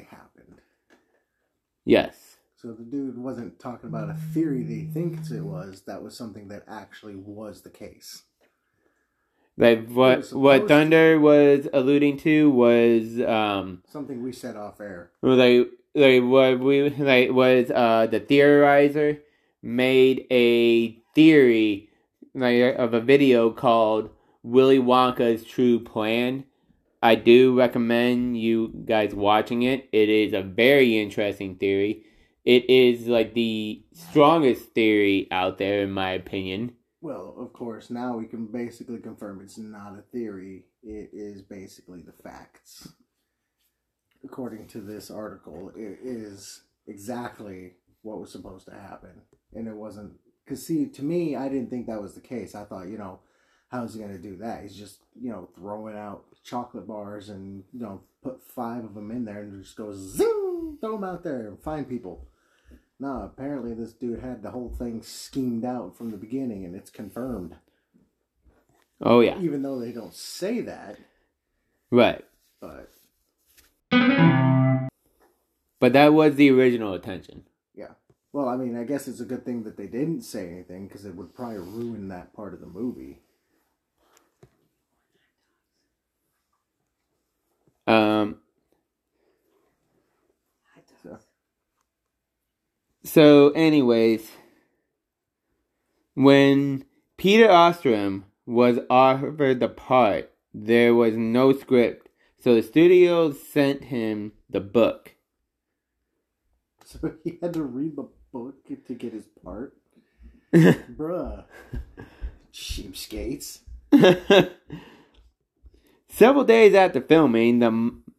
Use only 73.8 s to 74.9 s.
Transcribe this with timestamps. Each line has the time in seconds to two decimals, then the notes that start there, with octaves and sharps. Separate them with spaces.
73.93 B3
74.01 C4
74.10 C#4
74.18 E3
74.27 C3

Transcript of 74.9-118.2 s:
But that was the original intention. yeah. Well, I mean, I guess it's a good thing that they didn't say anything because it would probably ruin that part of the movie. Um, So, So, anyways, when Peter Ostrum was offered the part, there was no script, so the studio sent him the book. so he had to read the book to get his part. Bruh. Cheapskates. Several days after filming, the m-